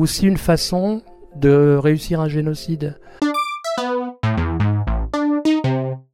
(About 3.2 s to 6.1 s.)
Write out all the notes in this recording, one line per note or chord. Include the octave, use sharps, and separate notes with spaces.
D4
D6
E5
B3
A2
E2
G#2
A1
D4
D#4
C3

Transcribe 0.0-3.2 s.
aussi une façon de réussir un génocide.